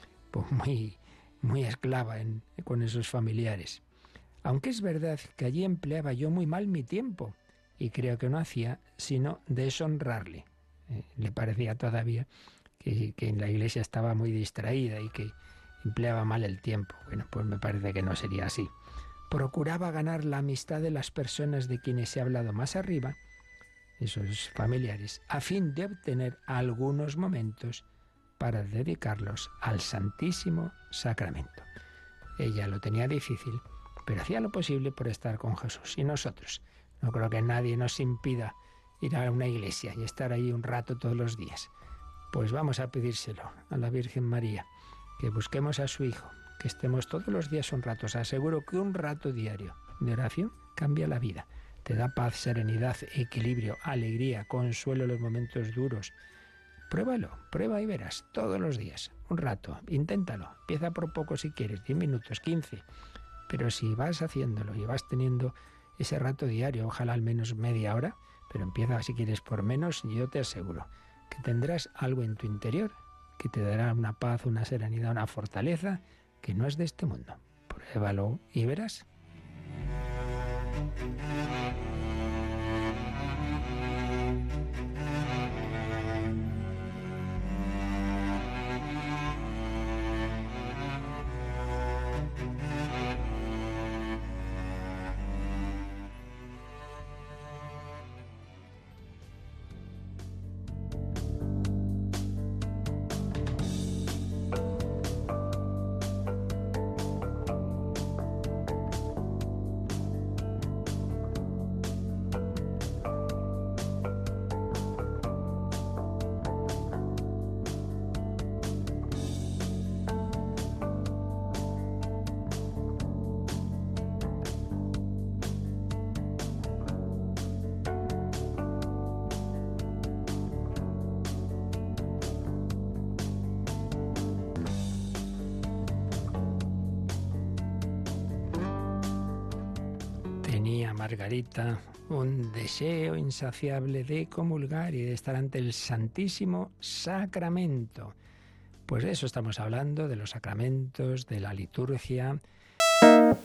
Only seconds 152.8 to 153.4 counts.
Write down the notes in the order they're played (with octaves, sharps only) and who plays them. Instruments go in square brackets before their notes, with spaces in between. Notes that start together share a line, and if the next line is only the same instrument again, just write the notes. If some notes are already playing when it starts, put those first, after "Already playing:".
Already playing: [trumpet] E5
[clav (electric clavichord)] A#3 D#4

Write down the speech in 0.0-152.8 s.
pues muy, muy esclava con esos familiares. Aunque es verdad que allí empleaba yo muy mal mi tiempo y creo que no hacía sino deshonrarle. Eh, le parecía todavía que, que en la iglesia estaba muy distraída y que empleaba mal el tiempo. Bueno, pues me parece que no sería así. Procuraba ganar la amistad de las personas de quienes he hablado más arriba esos familiares, a fin de obtener algunos momentos para dedicarlos al Santísimo Sacramento. Ella lo tenía difícil, pero hacía lo posible por estar con Jesús. Y nosotros, no creo que nadie nos impida ir a una iglesia y estar ahí un rato todos los días. Pues vamos a pedírselo a la Virgen María, que busquemos a su Hijo, que estemos todos los días un rato. Os aseguro que un rato diario de oración cambia la vida te da paz, serenidad, equilibrio, alegría, consuelo en los momentos duros. Pruébalo, prueba y verás todos los días, un rato, inténtalo. Empieza por poco si quieres, 10 minutos, 15. Pero si vas haciéndolo y vas teniendo ese rato diario, ojalá al menos media hora, pero empieza si quieres por menos, yo te aseguro que tendrás algo en tu interior que te dará una paz, una serenidad, una fortaleza que no es de este mundo. Pruébalo y verás. Un deseo insaciable de comulgar y de estar ante el Santísimo Sacramento. Pues de eso estamos hablando, de los sacramentos, de la liturgia,